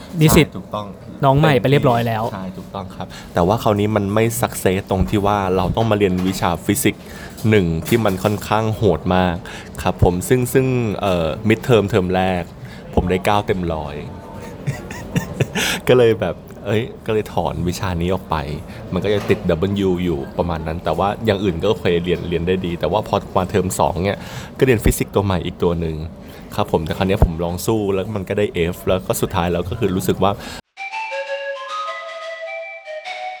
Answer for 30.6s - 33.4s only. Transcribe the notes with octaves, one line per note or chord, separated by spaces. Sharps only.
G5
A5
C#5
C#5
C6
D#6
E5
E5
E5
G5
D#5
F#5